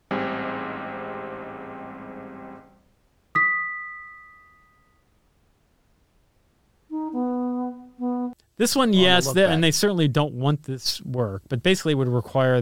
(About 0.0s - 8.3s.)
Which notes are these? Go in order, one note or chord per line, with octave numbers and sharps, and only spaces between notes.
A1 G#2 G3 C4 G#5
D#6 B6
D#4
B3
B3